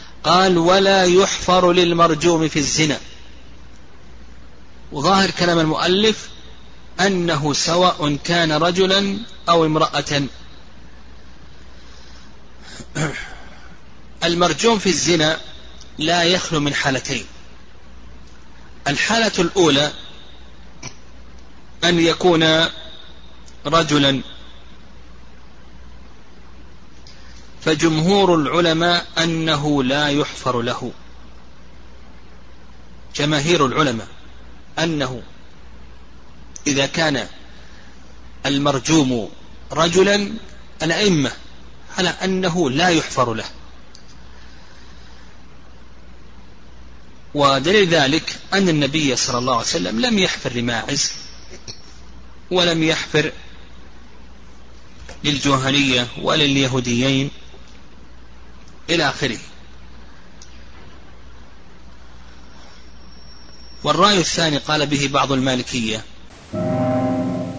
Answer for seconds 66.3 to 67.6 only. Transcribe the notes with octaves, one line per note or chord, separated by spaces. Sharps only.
G#2 B2 D3 F3 F#3 C4 D#5 E5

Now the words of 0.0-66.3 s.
قال ولا يحفر للمرجوم في الزنا. وظاهر كلام المؤلف أنه سواء كان رجلا أو امرأة. المرجوم في الزنا لا يخلو من حالتين. الحالة الأولى أن يكون رجلا فجمهور العلماء أنه لا يحفر له. جماهير العلماء أنه إذا كان المرجوم رجلا الأئمة على أنه لا يحفر له. ودليل ذلك أن النبي صلى الله عليه وسلم لم يحفر لماعز ولم يحفر للجهنية ولا لليهوديين إلى آخره. والرأي الثاني قال به بعض المالكية